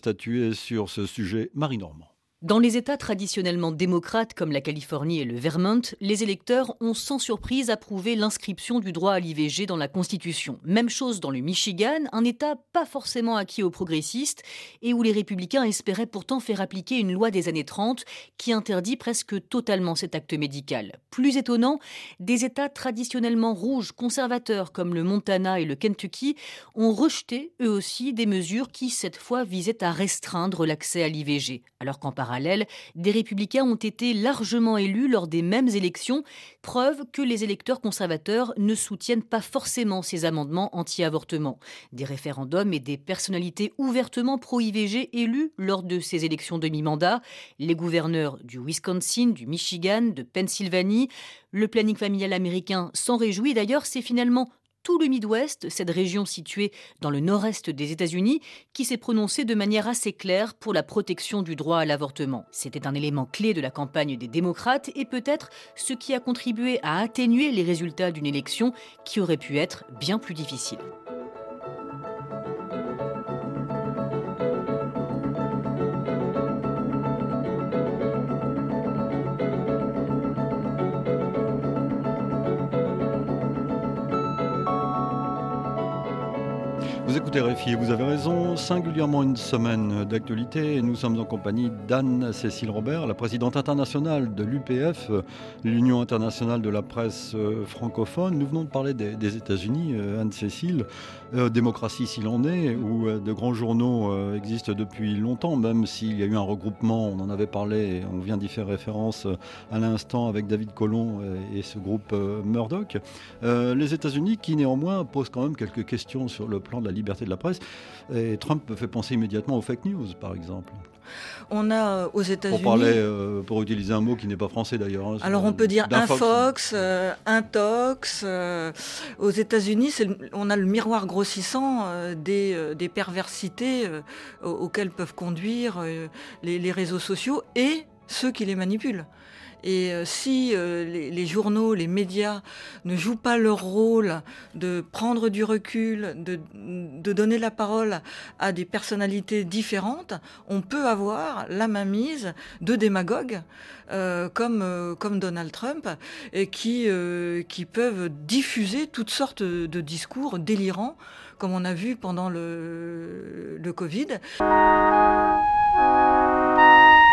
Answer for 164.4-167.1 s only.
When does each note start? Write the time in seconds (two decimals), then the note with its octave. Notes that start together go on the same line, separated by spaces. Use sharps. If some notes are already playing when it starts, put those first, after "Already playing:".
Already playing: G#3 D#4 F#4
164.51 A#5
164.92 G#5
165.75 C4 D#4 F#4
166.58 A#5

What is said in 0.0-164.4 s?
statuer sur ce sujet. Marie Normand. Dans les États traditionnellement démocrates comme la Californie et le Vermont, les électeurs ont sans surprise approuvé l'inscription du droit à l'IVG dans la Constitution. Même chose dans le Michigan, un État pas forcément acquis aux progressistes et où les républicains espéraient pourtant faire appliquer une loi des années 30 qui interdit presque totalement cet acte médical. Plus étonnant, des États traditionnellement rouges conservateurs comme le Montana et le Kentucky ont rejeté eux aussi des mesures qui cette fois visaient à restreindre l'accès à l'IVG, alors qu'en parallèle des républicains ont été largement élus lors des mêmes élections, preuve que les électeurs conservateurs ne soutiennent pas forcément ces amendements anti-avortement. Des référendums et des personnalités ouvertement pro-IVG élus lors de ces élections de mi-mandat, les gouverneurs du Wisconsin, du Michigan, de Pennsylvanie, le planning familial américain s'en réjouit d'ailleurs, c'est finalement tout le Midwest, cette région située dans le nord-est des États-Unis, qui s'est prononcée de manière assez claire pour la protection du droit à l'avortement. C'était un élément clé de la campagne des démocrates et peut-être ce qui a contribué à atténuer les résultats d'une élection qui aurait pu être bien plus difficile. Vous avez raison, singulièrement une semaine d'actualité nous sommes en compagnie d'Anne-Cécile Robert, la présidente internationale de l'UPF, l'Union internationale de la presse euh, francophone. Nous venons de parler des, États-Unis, euh, Anne-Cécile, euh, démocratie s'il en est, où de grands journaux existent depuis longtemps, même s'il y a eu un regroupement, on en avait parlé, on vient d'y faire référence à l'instant avec David Colomb et, ce groupe Murdoch. les États-Unis qui néanmoins posent quand même quelques questions sur le plan de la liberté liberté de la presse. Et Trump me fait penser immédiatement aux fake news, par exemple. On a euh, aux États-Unis. Pour parler, euh, pour utiliser un mot qui n'est pas français d'ailleurs. Hein, Alors on peut dire un Fox, euh, un Tox. aux États-Unis, on a le miroir grossissant des, des, perversités auxquelles peuvent conduire les, les réseaux sociaux et ceux qui les manipulent. Et euh, si euh, les, journaux, les médias ne jouent pas leur rôle de prendre du recul, de, donner la parole à des personnalités différentes, on peut avoir la mainmise de démagogues euh, comme, Donald Trump qui peuvent diffuser toutes sortes de discours délirants comme on a vu pendant le, Covid.